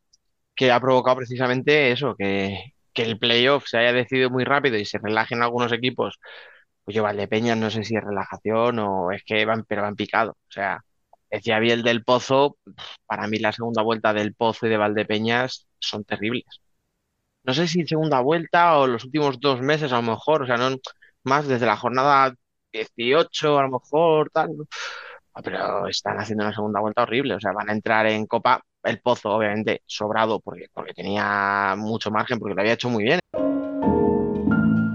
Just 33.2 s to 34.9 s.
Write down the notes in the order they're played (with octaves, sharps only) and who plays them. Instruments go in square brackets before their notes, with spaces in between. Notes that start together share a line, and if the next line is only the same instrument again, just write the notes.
[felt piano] C#4 C5 D#5
E1 D#2 G#3 A#3 A5
A2 E3 F6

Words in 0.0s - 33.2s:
que ha provocado precisamente eso, que, que el playoff se haya decidido muy rápido y se relajen algunos equipos pues yo Valdepeñas no sé si es relajación o es que van, pero van picado. O sea, decía bien del Pozo, para mí la segunda vuelta del Pozo y de Valdepeñas son terribles. No sé si segunda vuelta o los últimos dos meses a lo mejor, o sea, no más desde la jornada 18 a lo mejor, tal. Ah, pero están haciendo una segunda vuelta horrible, o sea, van a entrar en Copa, el Pozo obviamente sobrado porque, porque tenía mucho margen, porque lo había hecho muy bien,